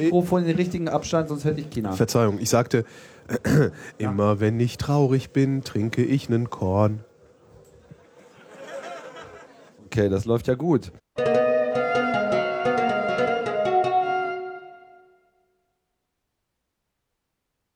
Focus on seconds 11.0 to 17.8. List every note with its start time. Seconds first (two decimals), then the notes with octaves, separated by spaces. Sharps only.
11.18 B3 D#5
11.26 A#3
11.34 B3
11.75 B3 F5
11.95 B3
12.14 G#3
12.32 F#3 F5
12.65 B3
12.78 A#3
12.89 G#3
13.08 F#3
13.18 B3
13.27 A#3
13.46 G#3
13.65 F#4
13.84 F#4
14.03 F5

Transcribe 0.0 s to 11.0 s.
Mikrofon in den richtigen Abstand, sonst hört dich keiner. Verzeihung, ich sagte, immer wenn ich traurig bin, trinke ich nen Korn. Okay, das läuft ja gut.